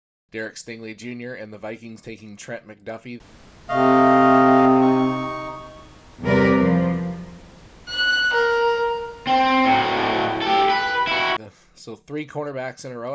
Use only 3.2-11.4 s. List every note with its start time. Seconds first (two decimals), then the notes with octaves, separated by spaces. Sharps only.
3.69 C3 A3 D#5 F5
4.82 D#4 C#6
6.22 E2 C3 G3 A#4 B4 D5
6.58 F3
7.89 F#6
8.33 A#4
9.27 C4
9.65 A2 F#3
10.42 G4 A4
10.69 B4
11.07 E4 F#4